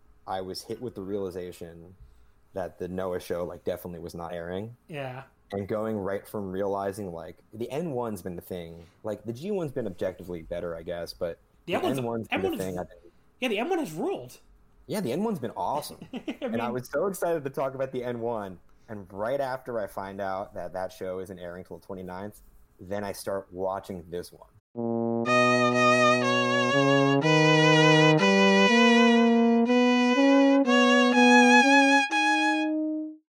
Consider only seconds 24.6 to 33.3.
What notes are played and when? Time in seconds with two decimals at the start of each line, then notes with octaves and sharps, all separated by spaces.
24.77 A#2
25.26 B2 D#5
25.74 D#5
26.24 C#5
26.73 C#3
27.22 D#3 B4
28.19 G3 B4
28.69 A#3
29.66 B3 B4
30.16 C#4
30.65 B3 C#5
31.14 B3 G#5
31.63 C#4
32.12 D#4 G#5